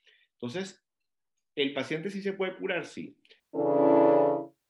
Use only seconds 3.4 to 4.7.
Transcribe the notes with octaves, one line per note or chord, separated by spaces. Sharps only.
C#3 E3 C#4 D4 E4 A4